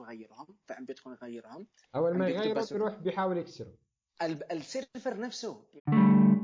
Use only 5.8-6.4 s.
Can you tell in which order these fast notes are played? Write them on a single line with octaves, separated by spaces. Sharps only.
D3 A3 G3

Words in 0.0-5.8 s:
غيرهم فعم بيدخل يغيرهم أول ما يغيره بيروح بيحاول يكسره. ال server نفسه